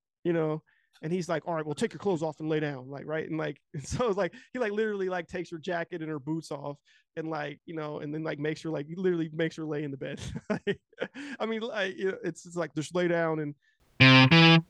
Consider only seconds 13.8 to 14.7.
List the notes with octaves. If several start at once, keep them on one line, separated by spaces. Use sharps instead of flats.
C3
E3